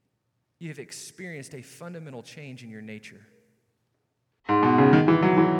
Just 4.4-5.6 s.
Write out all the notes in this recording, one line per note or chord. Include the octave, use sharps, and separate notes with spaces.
G#2
B2
C#3
D#3
E3
F#3
E3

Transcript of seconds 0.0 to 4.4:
you have experienced a fundamental change in your nature.